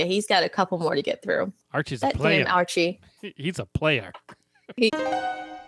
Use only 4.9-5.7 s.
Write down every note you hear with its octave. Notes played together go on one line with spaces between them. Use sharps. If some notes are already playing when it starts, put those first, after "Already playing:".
D#4
C5
G5
F#5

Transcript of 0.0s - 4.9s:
he's got a couple more to get through. Archie's a That player. damn Archie. He's a player. He